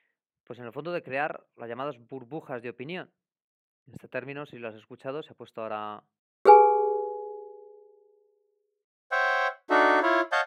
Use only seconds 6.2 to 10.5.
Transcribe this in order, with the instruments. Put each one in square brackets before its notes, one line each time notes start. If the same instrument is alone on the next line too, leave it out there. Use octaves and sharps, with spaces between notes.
[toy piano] G4 G#4 B4 G#5
[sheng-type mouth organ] C5 C#5 E5 F#5 G5
D4 D#4 F#4 A4 E5
E4 F4 C#5
C#5 D#5 F5 F#5 A5 G6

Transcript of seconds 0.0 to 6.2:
pues en el fondo de crear las llamadas burbujas de opinión. Este término, si lo has escuchado, se ha puesto ahora